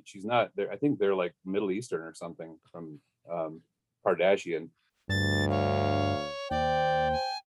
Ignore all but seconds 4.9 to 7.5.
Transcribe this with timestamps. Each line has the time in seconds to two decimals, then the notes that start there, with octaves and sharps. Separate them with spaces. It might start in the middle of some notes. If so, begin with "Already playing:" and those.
5.09 D2 G2 A6
5.50 C#5 F5
6.51 D#2 C5 D5 G5
7.12 G#5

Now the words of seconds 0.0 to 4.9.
She's not there. I think they're like Middle Eastern or something from um, Kardashian,